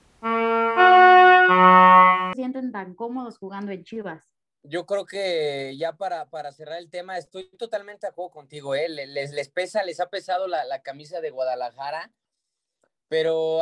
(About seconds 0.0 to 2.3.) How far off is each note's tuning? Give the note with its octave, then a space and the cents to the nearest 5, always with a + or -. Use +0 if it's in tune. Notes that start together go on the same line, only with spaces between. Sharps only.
A#3 -35
F#4 -20
F#3 -10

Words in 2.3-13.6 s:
sienten tan cómodos jugando en Chivas. Yo creo que ya para, para cerrar el tema, estoy totalmente de acuerdo contigo. ¿eh? Les, les pesa, les ha pesado la, la camisa de Guadalajara, pero